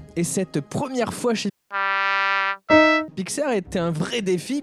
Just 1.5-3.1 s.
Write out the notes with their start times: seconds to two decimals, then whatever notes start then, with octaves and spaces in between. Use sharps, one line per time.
1.73 G3
2.70 D#4 E5